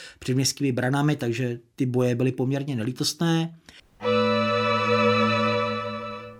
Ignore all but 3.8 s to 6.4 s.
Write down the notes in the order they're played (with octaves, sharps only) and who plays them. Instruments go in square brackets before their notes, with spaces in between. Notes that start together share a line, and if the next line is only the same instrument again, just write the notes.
[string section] A2 B4 D5 E6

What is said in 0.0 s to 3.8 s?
před městskými branami, takže ty boje byly poměrně nelítostné.